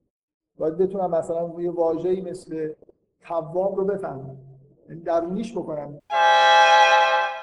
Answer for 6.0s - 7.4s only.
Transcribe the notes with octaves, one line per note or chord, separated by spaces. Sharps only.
G3 C5 E5 G#5